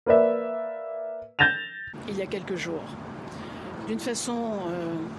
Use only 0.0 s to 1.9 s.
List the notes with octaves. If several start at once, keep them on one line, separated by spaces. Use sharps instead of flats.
A#3 B4 D5 E5
G6 A6 A#6 E7 F7